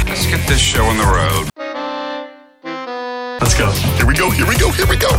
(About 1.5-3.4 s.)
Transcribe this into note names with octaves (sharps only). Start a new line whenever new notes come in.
C#4 D#4
C4 D4
E3 C4
B3